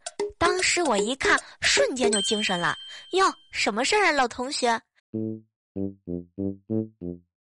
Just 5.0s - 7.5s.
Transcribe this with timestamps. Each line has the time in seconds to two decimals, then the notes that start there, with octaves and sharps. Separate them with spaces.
5.13 A2
5.76 G2
6.07 F2
6.38 G2
6.70 A2
7.01 F2